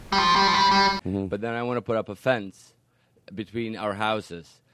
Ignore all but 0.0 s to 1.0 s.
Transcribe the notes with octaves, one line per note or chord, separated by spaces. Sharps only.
G3
F3
G3
F3
G3
G3